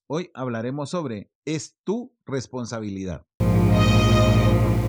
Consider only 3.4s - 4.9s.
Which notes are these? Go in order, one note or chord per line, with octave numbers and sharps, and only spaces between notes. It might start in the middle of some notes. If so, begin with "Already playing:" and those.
Already playing: A#1 G#2 F3
D#5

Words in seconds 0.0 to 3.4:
Hoy hablaremos sobre es tu responsabilidad.